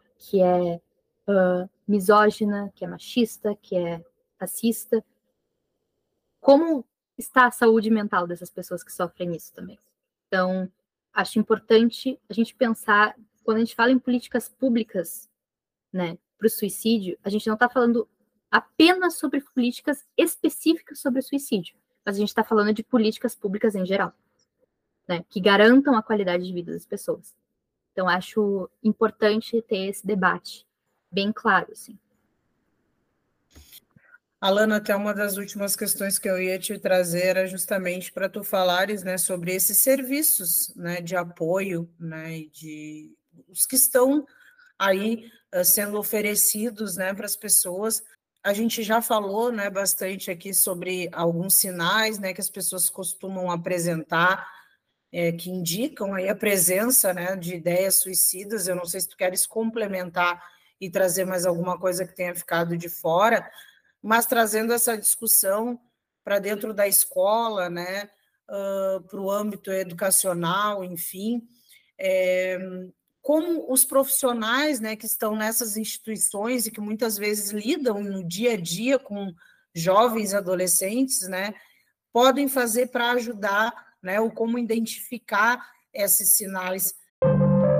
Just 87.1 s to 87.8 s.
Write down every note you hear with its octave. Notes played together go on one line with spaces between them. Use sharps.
D2 D3 G3 C5
D5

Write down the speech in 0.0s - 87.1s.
que é uh, misógina, que é machista, que é racista. Como está a saúde mental dessas pessoas que sofrem isso também? Então, acho importante a gente pensar, quando a gente fala em políticas públicas, né, para o suicídio, a gente não está falando apenas sobre políticas específicas sobre suicídio, mas a gente está falando de políticas públicas em geral, né, que garantam a qualidade de vida das pessoas. Então, acho importante ter esse debate bem claro, assim. Alana, até uma das últimas questões que eu ia te trazer era justamente para tu falares, né, sobre esses serviços, né, de apoio, né, de os que estão aí uh, sendo oferecidos, né, para as pessoas. A gente já falou, né, bastante aqui sobre alguns sinais, né, que as pessoas costumam apresentar é, que indicam aí a presença né, de ideias suicidas. Eu não sei se tu queres complementar e trazer mais alguma coisa que tenha ficado de fora, mas trazendo essa discussão para dentro da escola, né, uh, para o âmbito educacional, enfim, é, como os profissionais, né, que estão nessas instituições e que muitas vezes lidam no dia a dia com jovens adolescentes, né, podem fazer para ajudar né? Ou como identificar esses sinais